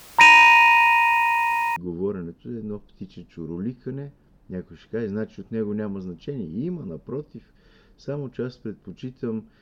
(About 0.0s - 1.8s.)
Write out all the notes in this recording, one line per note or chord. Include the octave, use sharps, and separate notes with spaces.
A#5 B5 A#6 D7 D#7 F7